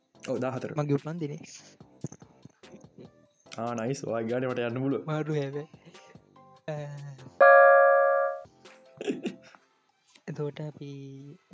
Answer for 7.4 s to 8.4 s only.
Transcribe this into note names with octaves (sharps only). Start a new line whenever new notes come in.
C#5 D#5 F5 D6 F6 G#6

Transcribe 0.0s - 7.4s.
ඕදා හතර මගේ උපන් දිනේ. ආනයිස් වාගානට යන්න මුල. මාරු හැබ